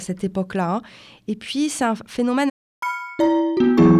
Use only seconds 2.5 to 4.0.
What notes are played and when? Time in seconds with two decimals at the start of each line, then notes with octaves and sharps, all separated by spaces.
2.82 B5 F6 C#7
3.19 E4 D5 A#5
3.57 B3 F#4
3.77 E3 F#3 B3 E4 G#4 C#6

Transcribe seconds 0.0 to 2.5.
cette époque-là. hein. Et puis, c'est un phénomène